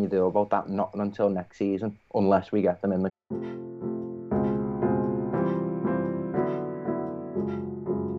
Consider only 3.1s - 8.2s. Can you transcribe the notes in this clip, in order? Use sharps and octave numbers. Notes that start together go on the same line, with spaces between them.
C3 F3 A3
C3 F3 A3
C#2 B2 G#3 C4 F4
C#2 B2 G#3 C4 F4
C3 E3 G3 C4 F4
C3 E3 G3 C4 F4
D3 F#3 B3 E4
D3 F#3 B3 E4
F#2 C#3 F3 G#3
F#2 C#3 F3 G#3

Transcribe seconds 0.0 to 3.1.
you do about that? Not until next season, unless we get them in the